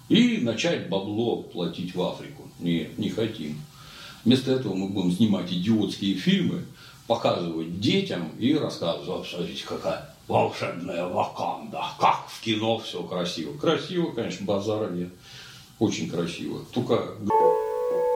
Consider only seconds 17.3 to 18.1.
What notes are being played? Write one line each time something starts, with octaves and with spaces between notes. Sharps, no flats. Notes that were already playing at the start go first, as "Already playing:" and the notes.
Already playing: A4 C#5
B4
C#5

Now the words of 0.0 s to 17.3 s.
и начать бабло платить в Африку? Нет, не хотим. Вместо этого мы будем снимать идиотские фильмы, показывать детям и рассказывать, смотрите, какая волшебная Ваканда, как в кино все красиво. Красиво, конечно, базара нет очень красиво, только к